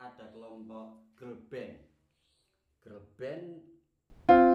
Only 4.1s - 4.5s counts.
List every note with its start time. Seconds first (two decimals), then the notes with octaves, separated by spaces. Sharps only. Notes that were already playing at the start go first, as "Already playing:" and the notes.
4.29 C4 F4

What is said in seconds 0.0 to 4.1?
ada kelompok girl band. Girl band